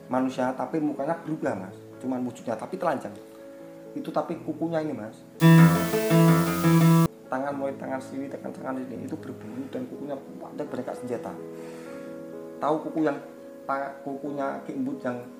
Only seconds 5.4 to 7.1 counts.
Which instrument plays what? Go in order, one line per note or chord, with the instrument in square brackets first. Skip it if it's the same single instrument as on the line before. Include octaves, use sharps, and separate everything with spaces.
[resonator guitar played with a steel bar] E3
F2
A3
A3
E3
F2
F2
E3
E3